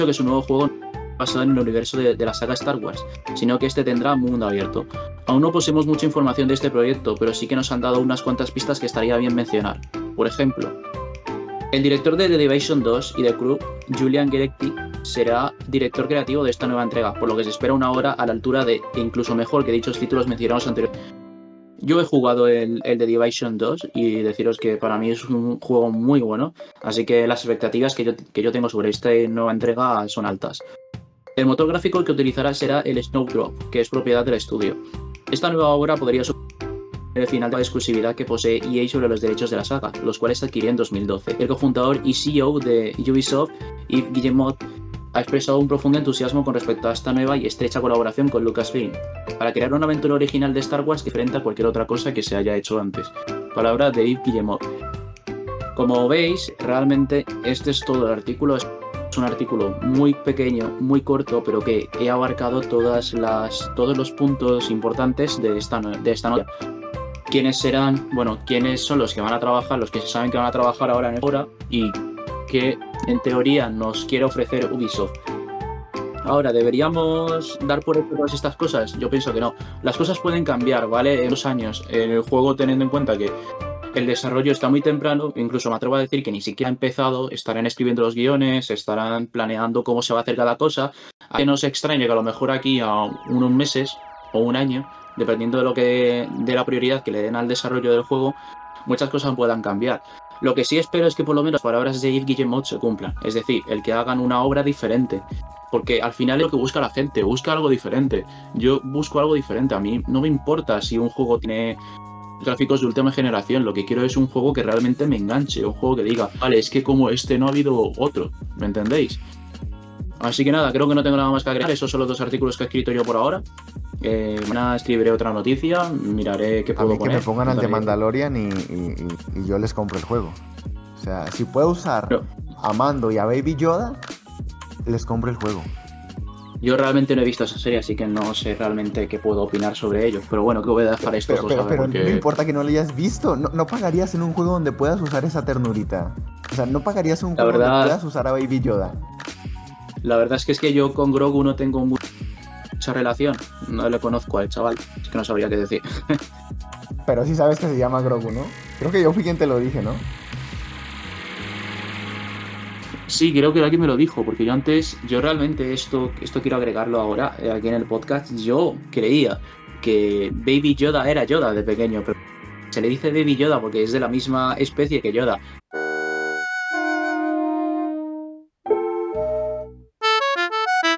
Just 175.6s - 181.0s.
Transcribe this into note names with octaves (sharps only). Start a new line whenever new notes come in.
D#2 F#5
D#4 F4
F4 A4 G5
B1 D#4 D#5
A4
C#5
F4
A4
F#5
E4